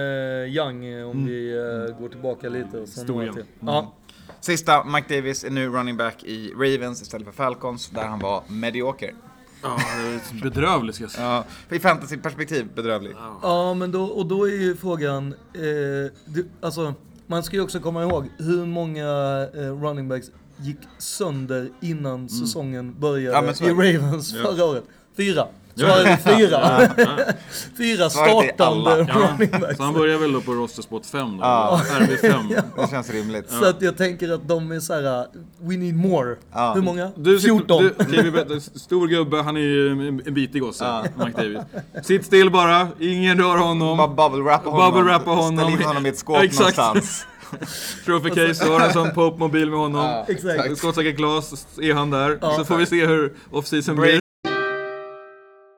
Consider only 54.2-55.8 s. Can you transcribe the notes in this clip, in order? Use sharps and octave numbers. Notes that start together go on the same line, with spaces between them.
G4 D#5 E5